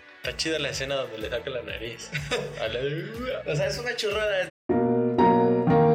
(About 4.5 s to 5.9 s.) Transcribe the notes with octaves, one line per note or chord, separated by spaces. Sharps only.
B2 A#3
B2 F#3 A#3 A#5
D#3 A#3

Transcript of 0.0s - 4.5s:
Está chida la escena donde le saca la nariz. A la de- O sea, es una chorrada.